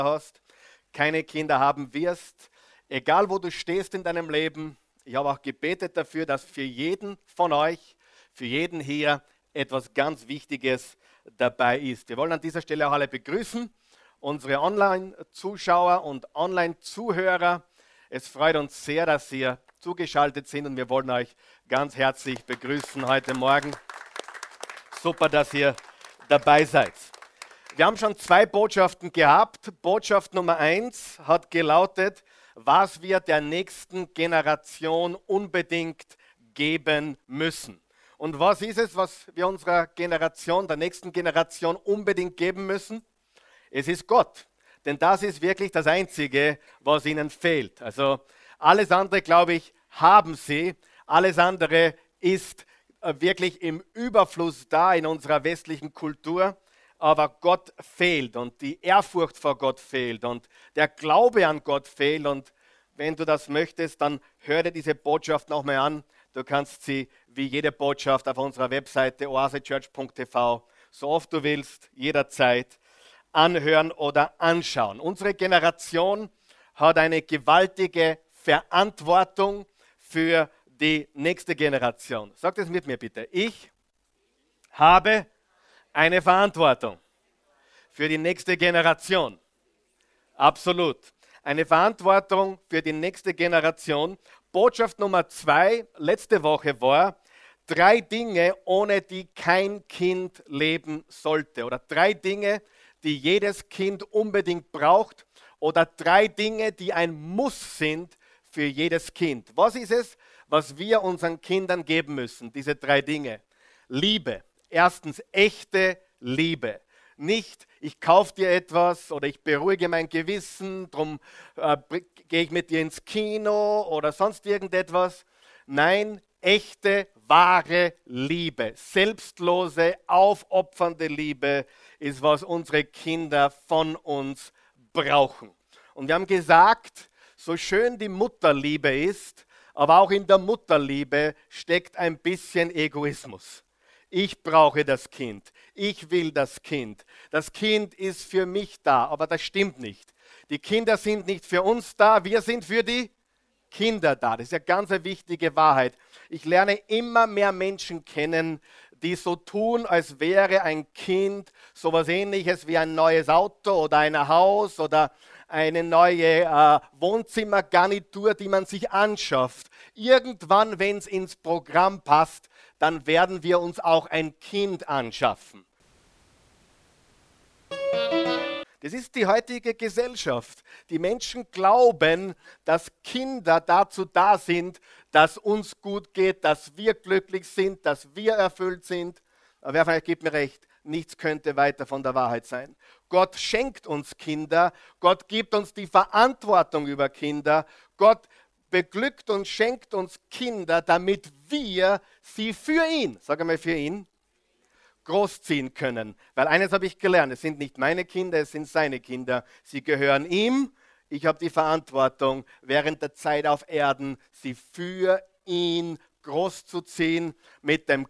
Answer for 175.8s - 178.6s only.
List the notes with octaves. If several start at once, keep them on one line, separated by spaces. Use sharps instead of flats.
C#5
A#3
E4
B3
D4